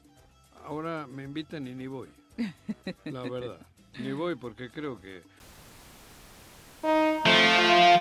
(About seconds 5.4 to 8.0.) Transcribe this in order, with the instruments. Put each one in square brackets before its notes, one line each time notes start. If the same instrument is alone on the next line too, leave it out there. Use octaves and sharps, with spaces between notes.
[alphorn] D#4
[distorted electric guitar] F3 [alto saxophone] A3 [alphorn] C4
[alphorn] F4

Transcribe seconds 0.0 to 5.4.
Ahora me invitan y ni voy. La verdad. Ni voy porque creo que